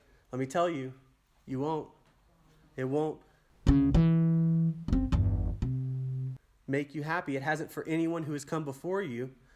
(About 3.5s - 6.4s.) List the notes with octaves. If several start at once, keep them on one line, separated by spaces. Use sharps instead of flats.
D2 C#3
E3
F#1 C4
G1 E2
C3